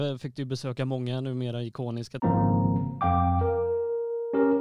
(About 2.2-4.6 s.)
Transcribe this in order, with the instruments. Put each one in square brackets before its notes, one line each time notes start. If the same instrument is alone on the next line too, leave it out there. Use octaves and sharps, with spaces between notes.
[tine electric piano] G#1 C#3 F3 A#3 C4 A#5
F2 F5 G5 D6
A#4
C#4 G4 A#4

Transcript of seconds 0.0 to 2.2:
det fick du besöka många numera ikoniska